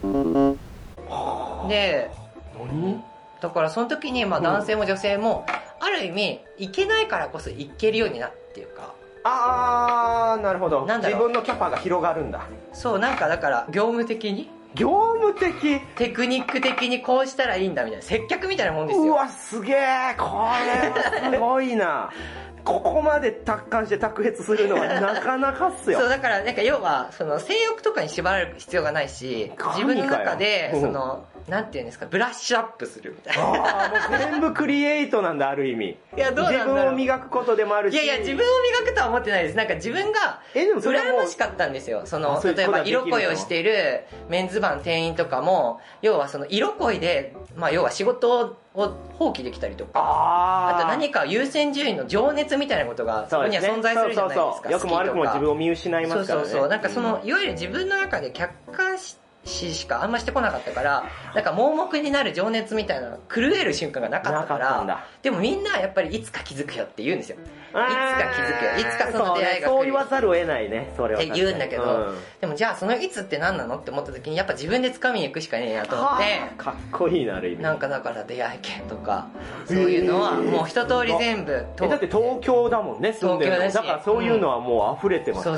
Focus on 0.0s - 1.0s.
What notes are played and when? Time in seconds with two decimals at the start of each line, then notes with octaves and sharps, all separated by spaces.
0.03 G2
0.14 C#3
0.24 E2
0.35 C#3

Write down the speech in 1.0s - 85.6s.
はであ何？だからその時にまあうん。男性も女性もある意味いけないからこそいけるようになっていうか。あー、なるほど。なんだ自分のキャパが広がるんだ。そうなんかだから業務的に業務的。テクニック的にこうしたらいいんだみたいな接客みたいなもんですよ。うわ、すげえ。これはすごいな。ここまで達観して卓越するのは なかなかっすよ。そう、だから、なんか要は、その、性欲とかに縛られる必要がないし、自分の中でその、なんていうんですか、ブラッシュアップするみたいな。ああ、もう全部クリエイトなんだ、ある意味。いやどう自分を磨くことでもあるし。いやいや、自分を磨くとは思ってないです。なんか自分が、羨ましかったんですよ。その、例えば色恋をしているメンズバン店員とかも、要はその色恋で、まあ要は仕事を放棄できたりとか、あと何か優先順位の情熱みたいなことがそこには存在するじゃないですか。そうそうそう。良くも悪くも自分を見失いますからね。そうそうそう。なんかその、いわゆる自分の中で客観視しかあんましてこなかったから、なんか盲目になる情熱みたいなのが狂える瞬間がなかったから、でもみんなやっぱりいつか気づくよって言うんですよ。いつか気づくよ。いつかその出会いがそう。言わざるを得ないね、それは。って言うんだけど、うんでもじゃあそのいつって何なのって思った時にやっぱ自分で掴みに行くしかねえなと思って、かっこいいな、ある意味。なんかだから出会い系とか、そういうのはもう一通り全部通えだって東京だもんね、住んでるの。東京だしだからそういうのはもう溢れてますから。